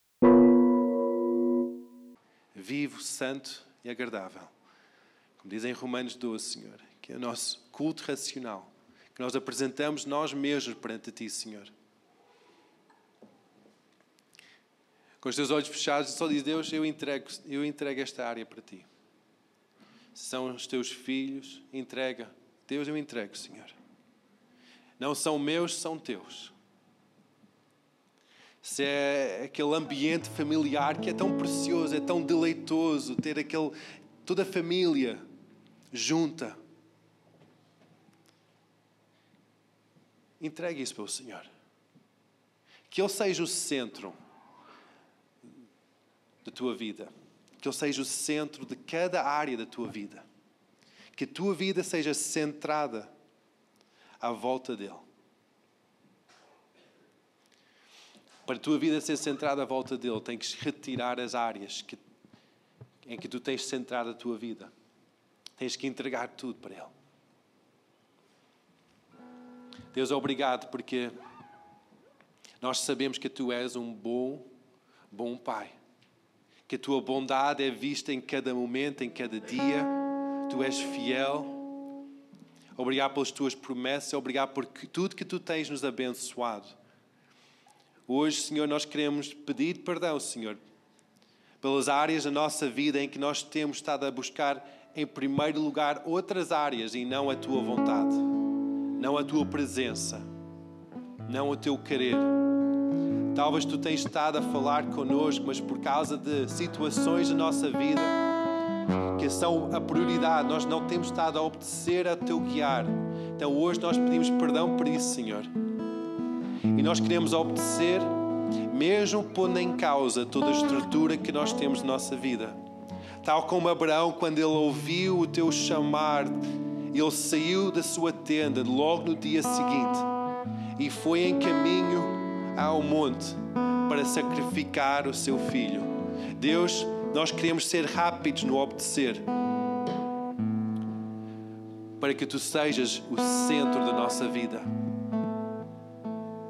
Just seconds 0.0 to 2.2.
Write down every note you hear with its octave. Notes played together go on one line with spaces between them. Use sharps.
B3 F4 A#4 C#5 B5